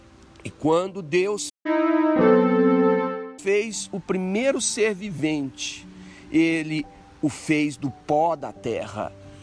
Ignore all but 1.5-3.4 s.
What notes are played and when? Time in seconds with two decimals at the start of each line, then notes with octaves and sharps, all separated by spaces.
1.65 D#4 E4
2.16 F#3 B3 C4 A4